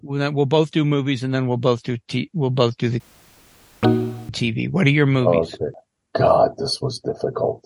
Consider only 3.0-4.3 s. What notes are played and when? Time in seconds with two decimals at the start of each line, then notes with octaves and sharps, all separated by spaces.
3.83 A#2 A#3 D#4 F#4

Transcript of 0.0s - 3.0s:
we'll, we'll both do movies, and then we'll both do t- we'll both do the